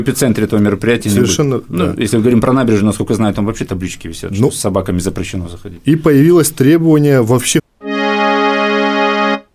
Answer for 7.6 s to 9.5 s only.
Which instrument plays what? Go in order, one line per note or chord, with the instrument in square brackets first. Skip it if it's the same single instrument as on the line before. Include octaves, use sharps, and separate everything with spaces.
[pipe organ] G#3 C#4 G#4 D#5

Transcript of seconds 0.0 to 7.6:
эпицентре этого мероприятия Совершенно, не будет. Ну, если мы говорим про набережную, насколько я знаю, там вообще таблички висят, ну, что с собаками запрещено заходить. И появилось требование вообще